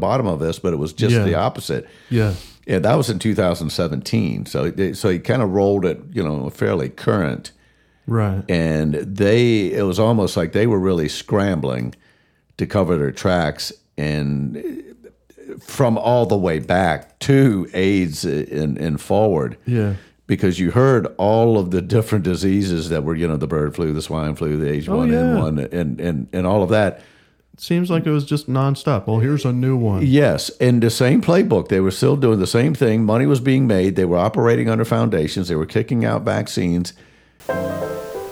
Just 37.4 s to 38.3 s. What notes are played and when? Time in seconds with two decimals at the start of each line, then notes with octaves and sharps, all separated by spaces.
37.49 F#2 D#3 C5 E5
37.70 D#5
37.81 A4 C5
38.14 G4 B4